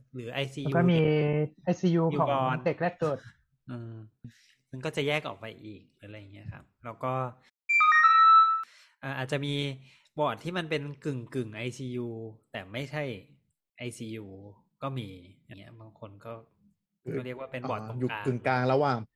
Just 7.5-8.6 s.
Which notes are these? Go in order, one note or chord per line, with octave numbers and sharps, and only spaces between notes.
D7
D#6
A#6
E6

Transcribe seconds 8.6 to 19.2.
อ่าอาจจะมี บอร์ดที่มันเป็นกึ่งกึ่ง ICU แต่ไม่ใช่ ICU ก็มีอย่างเงี้ย บางคนก็ก็เรียกว่าเป็นบอร์ดตรงอยู่กลางกึ่งกลางระหว่าง